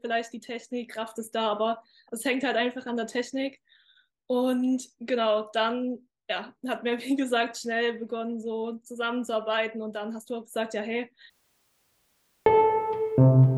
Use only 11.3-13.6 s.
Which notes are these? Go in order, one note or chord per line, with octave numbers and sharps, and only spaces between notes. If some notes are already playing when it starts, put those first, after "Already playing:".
A4
C3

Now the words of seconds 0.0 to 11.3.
vielleicht die Technik, Kraft ist da, aber es hängt halt einfach an der Technik. Und genau, dann ja, hat mir, wie gesagt, schnell begonnen, so zusammenzuarbeiten. Und dann hast du auch gesagt, ja, hey,